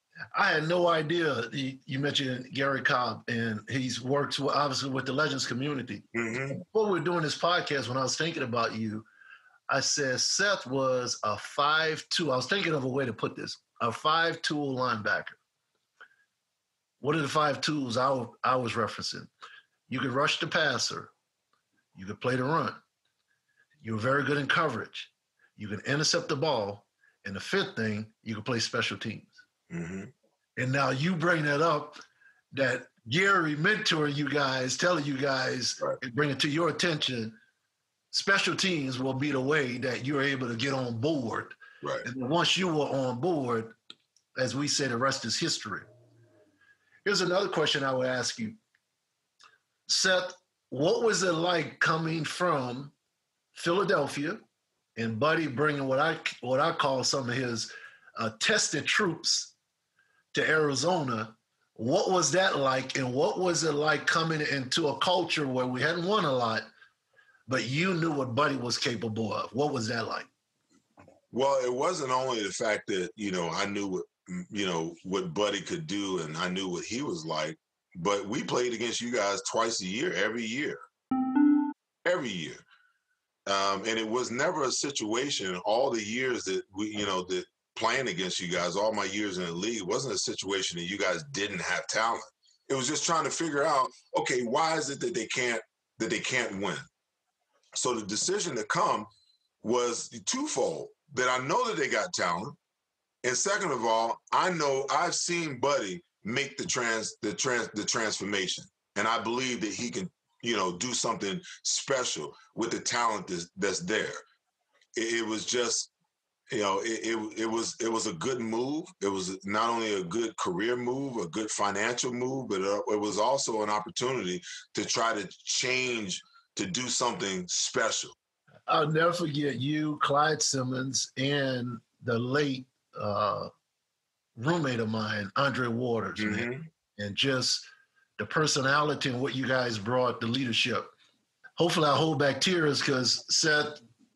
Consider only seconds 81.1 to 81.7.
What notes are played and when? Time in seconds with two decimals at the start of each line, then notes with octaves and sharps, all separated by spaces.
81.11 C4
81.36 D4